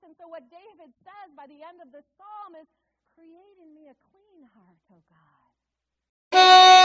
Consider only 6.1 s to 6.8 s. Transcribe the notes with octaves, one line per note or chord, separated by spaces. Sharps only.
F#4